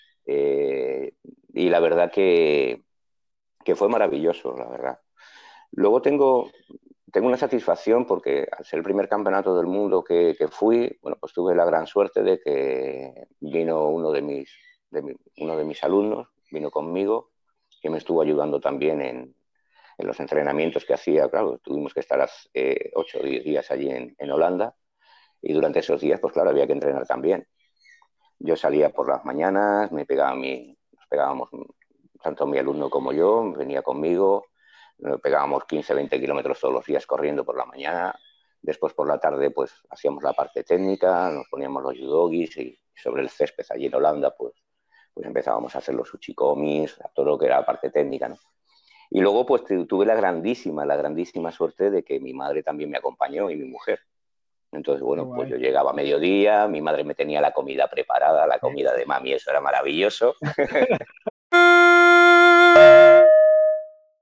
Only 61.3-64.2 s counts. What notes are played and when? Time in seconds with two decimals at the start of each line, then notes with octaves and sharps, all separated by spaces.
61.53 F4
62.76 D#5